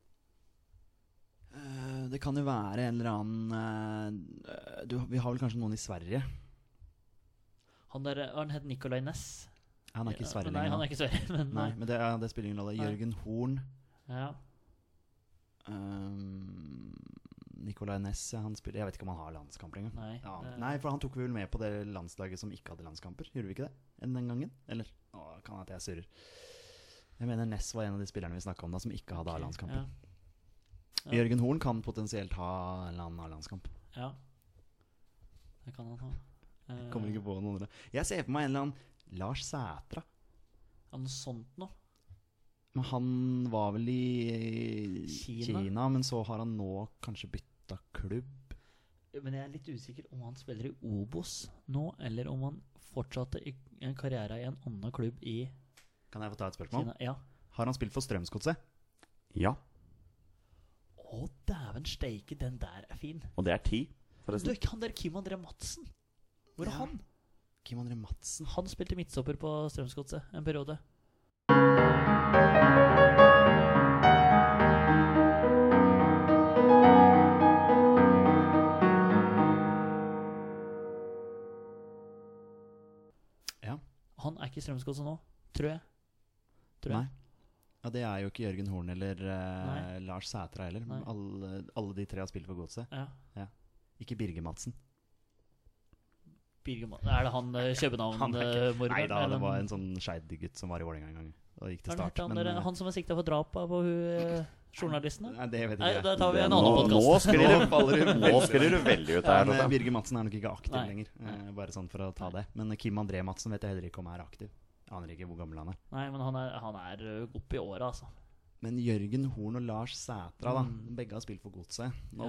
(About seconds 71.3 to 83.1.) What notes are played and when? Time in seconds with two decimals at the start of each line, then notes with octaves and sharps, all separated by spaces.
71.49 C#3 B4
71.77 D#2
72.06 G#3
72.33 D#2 C#5
72.55 D#5
72.62 C#3
72.76 C#5
72.90 D#2
72.97 C#5
73.18 G#3 C#5
73.46 D#2
73.75 C#3
74.03 D#2 F#5
74.31 G#3
74.59 D#2
74.87 D#3
75.15 D#4
75.43 B3
75.71 F#2
75.99 D#3
76.28 D#4
76.56 B3
76.69 G#5
76.82 F#2 F#5
76.94 G#5
77.13 D#3
77.40 D#4 G#5
77.69 B3
77.97 F#2
78.25 D#3
78.53 D#4
78.81 F#3
79.10 G#2
79.37 D#3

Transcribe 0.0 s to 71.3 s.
Eh, det kan jo være en eller annen eh, du, Vi har vel kanskje noen i Sverige? Han der, han het Nicolay Næss. Han er ikke i Sverige Nei, han er ikke i Sverige, men Nei, men det, ja, det spiller ingen rolle. Jørgen Horn. ja. Um, Nicolay Nesse han spiller Jeg vet ikke om han har landskamper engang. Nei, ja. Nei, for han tok vel med på det landslaget som ikke hadde landskamper. Gjorde vi ikke det den gangen? Eller å, kan hende jeg surrer. Jeg mener Ness var en av de spillerne vi snakka om da som ikke hadde A-landskamper. Ja. Ja. Jørgen Horn kan potensielt ha en A-landskamp. ja. Det kan han ha. Uh, Kommer ikke på noen andre. Jeg ser for meg en eller annen Lars Sætra. ja, Noe sånt noe. Men han var vel i Kina? Kina, men så har han nå kanskje bytta klubb. Men jeg er litt usikker om han spiller i Obos nå, eller om han fortsatte i en karriere i en annen klubb i Kan jeg få ta et spørsmål? Kina. Ja. Har han spilt for Strømsgodset? Ja. Å, dæven steike, den der er fin. Og det er ti, Du, forresten. ikke han der Kim André Madsen? Hvor er Ja. han? Kim André Madsen. Han spilte midtstopper på Strømsgodset en periode.